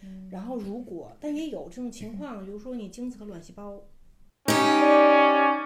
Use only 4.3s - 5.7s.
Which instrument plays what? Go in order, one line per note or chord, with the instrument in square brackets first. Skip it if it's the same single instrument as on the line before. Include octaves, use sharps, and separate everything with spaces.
[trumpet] C#4 [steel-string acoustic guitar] D#4 G4
[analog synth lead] D5